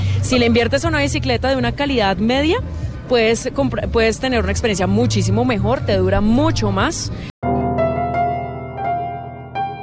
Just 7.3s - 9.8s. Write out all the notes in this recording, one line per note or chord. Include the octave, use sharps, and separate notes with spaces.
E1 E2 C#3 G3 F5
F5
E5
F5
F5
G5
F5
G5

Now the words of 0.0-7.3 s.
Si le inviertes a una bicicleta de una calidad media, puedes, puedes tener una experiencia muchísimo mejor, te dura mucho más